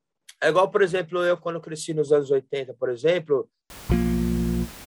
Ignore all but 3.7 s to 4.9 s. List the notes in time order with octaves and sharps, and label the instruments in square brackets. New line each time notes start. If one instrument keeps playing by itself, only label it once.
[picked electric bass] B1 F3 A#3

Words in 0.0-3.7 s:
é igual, por exemplo, eu quando cresci nos anos 80, por exemplo,